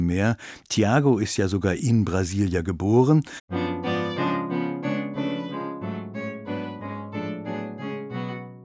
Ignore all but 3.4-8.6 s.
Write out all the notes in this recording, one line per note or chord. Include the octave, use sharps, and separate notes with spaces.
F#2 F3 B3 D4
G#2 F3 B3 D5
C#3 F3 G#3 D4
C#3 F3 B3
C#3 G#3 B3 D4 C#5
C#3 F3 A3 D4 B4
C#3 F3 G#3
G#2 F#3 A3
A2 G#3 C#4 C#5
G#2 F#3 B3 D4 B4
G#2 G#3 C#4
A2 F3 G#3 D4 A4
A2 F#3 B3 D4 G#4
C#3 G#3 C#4 G#4
B2 F#3 B3 F#4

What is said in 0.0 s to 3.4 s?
mehr. Tiago ist ja sogar in Brasilia geboren.